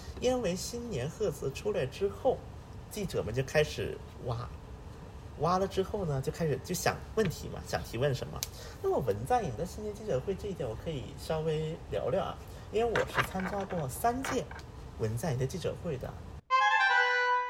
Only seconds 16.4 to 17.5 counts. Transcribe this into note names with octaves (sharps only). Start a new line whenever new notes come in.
C5
G#5
A5
G5
B4